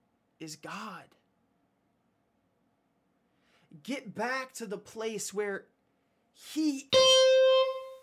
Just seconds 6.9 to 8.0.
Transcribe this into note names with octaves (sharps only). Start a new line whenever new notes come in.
C5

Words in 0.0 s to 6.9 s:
is God. Get back to the place where he